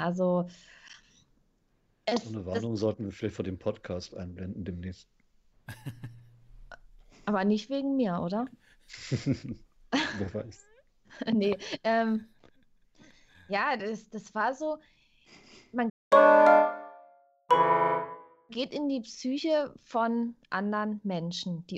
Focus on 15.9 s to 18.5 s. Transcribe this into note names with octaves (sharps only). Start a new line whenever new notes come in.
G#3 B3 D4 C#5 C#6
F5 F6
F2 C#3 E3 B4 B5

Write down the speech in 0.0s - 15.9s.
Also es, So eine Warnung sollten wir vielleicht vor dem Podcast einblenden demnächst. aber nicht wegen mir, oder? Wer weiß. nee, ähm, ja, das, das war so, man